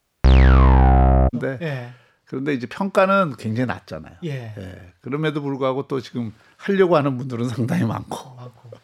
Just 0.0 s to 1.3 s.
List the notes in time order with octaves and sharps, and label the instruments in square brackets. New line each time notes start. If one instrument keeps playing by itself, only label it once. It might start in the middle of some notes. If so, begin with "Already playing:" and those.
[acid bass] C2